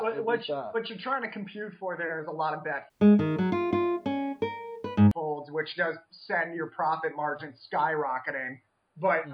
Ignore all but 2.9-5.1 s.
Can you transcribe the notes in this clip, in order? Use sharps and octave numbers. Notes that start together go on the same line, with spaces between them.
G#3
D#3
F#3
F4
F4
C#4
A#4
B4
G#2